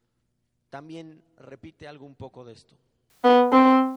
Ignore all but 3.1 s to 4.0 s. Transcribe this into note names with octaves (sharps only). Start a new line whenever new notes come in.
B3
C4